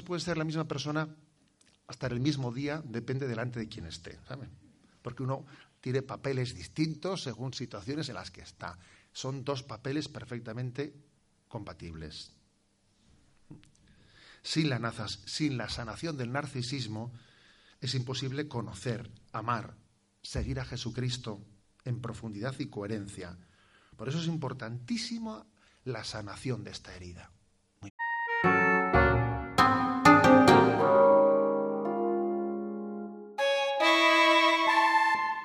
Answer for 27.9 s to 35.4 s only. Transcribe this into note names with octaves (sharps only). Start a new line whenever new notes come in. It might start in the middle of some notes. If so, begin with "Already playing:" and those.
A#5
A#4
F#3 C#4 A4
C#2 A#2 A#3 C#4 D4 F#4
B3 C4
D4 G#4
C4 G4
D3 G3 A#3 F#4 G5
D#3 G3 G#3 C#4
F4
C#5 G#5
E4 D#5 C#6
A5 C6